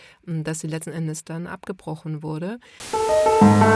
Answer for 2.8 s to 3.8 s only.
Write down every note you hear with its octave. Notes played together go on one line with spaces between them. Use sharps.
A4
D#5
A4
G#2
A3